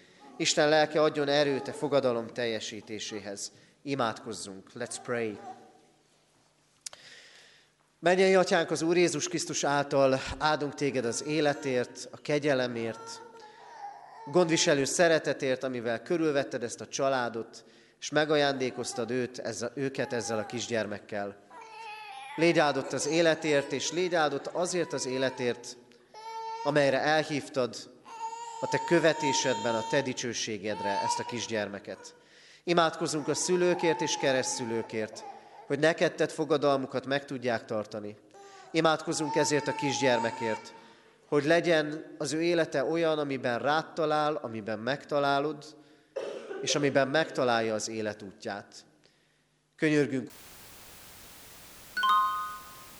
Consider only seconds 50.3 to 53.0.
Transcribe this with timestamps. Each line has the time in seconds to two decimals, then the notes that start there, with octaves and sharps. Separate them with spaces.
51.97 F#6
52.03 C6
52.09 D#6